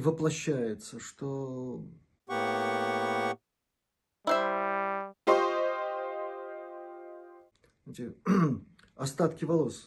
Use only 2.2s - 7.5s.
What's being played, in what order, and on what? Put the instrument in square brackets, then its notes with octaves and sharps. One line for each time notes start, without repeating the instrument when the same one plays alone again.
[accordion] A2 A#3 B3 G4 F#5 C#6
[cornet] G3 [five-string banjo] E4 C5 E5
[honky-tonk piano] F4 G4 C5 D#5 C6 C#6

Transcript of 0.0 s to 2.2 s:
воплощается, что